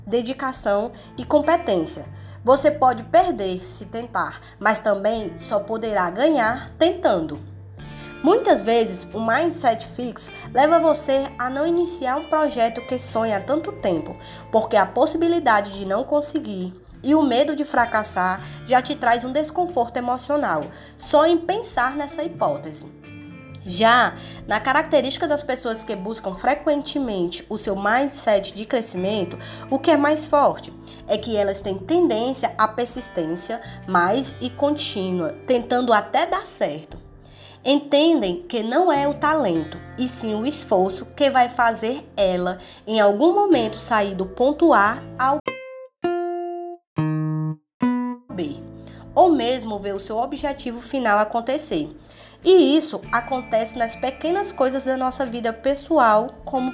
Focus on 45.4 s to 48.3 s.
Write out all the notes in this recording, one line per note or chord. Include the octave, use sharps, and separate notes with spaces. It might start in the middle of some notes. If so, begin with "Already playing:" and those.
C5
F4
D#3
B3